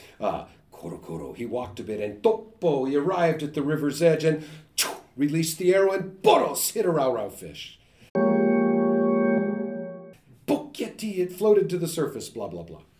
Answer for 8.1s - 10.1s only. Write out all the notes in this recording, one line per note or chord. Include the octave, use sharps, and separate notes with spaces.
F3 G#3 A#3 G4 C#5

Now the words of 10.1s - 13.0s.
Bokyeti, it floated to the surface, blah, blah, blah.